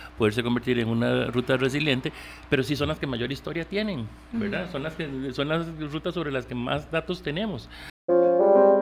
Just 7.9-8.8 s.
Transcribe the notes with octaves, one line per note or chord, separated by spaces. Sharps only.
F3 C#4
C#4
G3 G#3
C4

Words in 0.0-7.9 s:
poderse convertir en una ruta resiliente, pero sí son las que mayor historia tienen, ¿verdad? Son las que son las rutas sobre las que más datos tenemos.